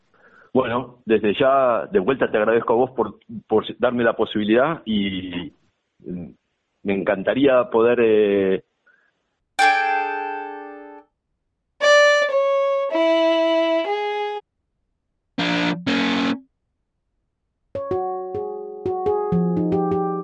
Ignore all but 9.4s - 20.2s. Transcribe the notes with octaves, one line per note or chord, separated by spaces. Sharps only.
D4 G#4 A4 G5
D5
C#5
E4
G#4
F3 D4
A#3 C#4
C#5
F#4
G#4
F#4
G#4
F3
D#4
G4
G4